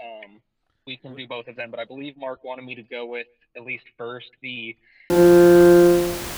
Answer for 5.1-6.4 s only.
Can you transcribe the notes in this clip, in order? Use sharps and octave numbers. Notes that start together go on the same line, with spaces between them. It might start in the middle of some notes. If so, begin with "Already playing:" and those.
Already playing: F3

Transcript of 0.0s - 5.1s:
um, we can do both of them. But I believe Mark wanted me to go with at least first the